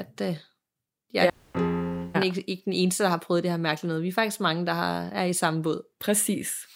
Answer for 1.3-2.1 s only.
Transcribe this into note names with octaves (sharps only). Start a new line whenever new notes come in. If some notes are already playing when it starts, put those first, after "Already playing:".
F2 F3 G#4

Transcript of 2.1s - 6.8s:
den ikke, ikke den eneste, der har prøvet det her mærkelige noget. Vi er faktisk mange, der har, er i samme båd. Præcis.